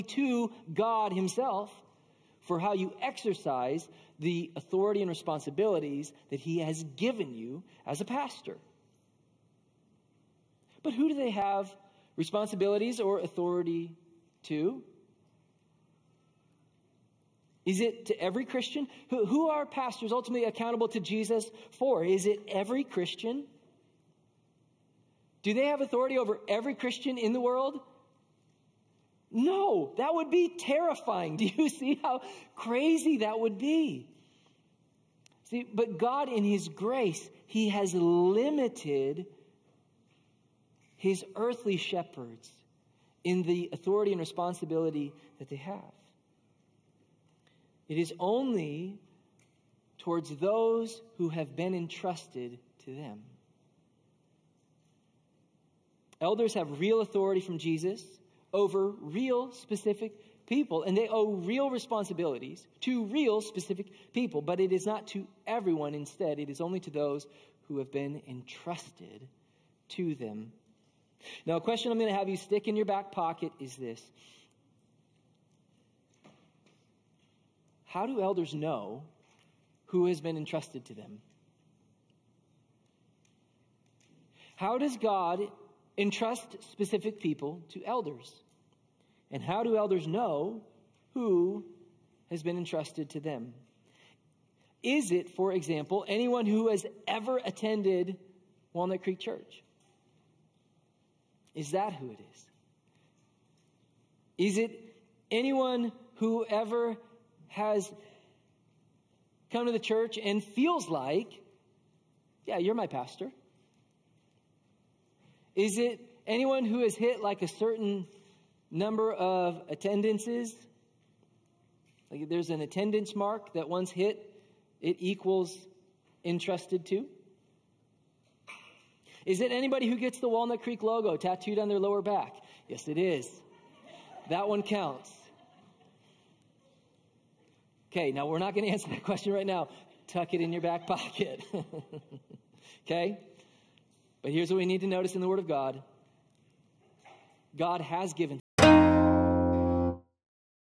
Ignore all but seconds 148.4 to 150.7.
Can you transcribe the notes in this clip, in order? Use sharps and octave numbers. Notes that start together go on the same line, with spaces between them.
F2 D#4